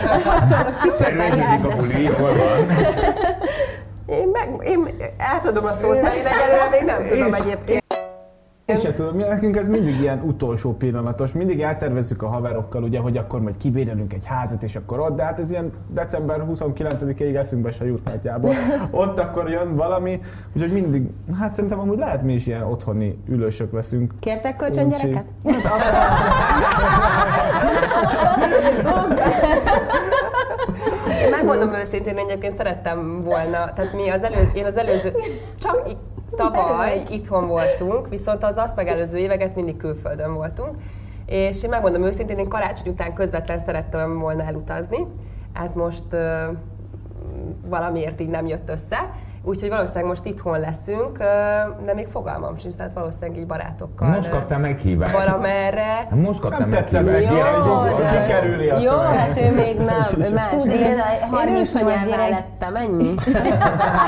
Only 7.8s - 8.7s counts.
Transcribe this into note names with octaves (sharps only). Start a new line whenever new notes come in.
F#3 E5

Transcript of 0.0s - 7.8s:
hasonló cipőben Szervezzük a járnál. buli, hol van? Én, meg, én átadom a szót, mert én egyelőre még nem tudom én, egyébként.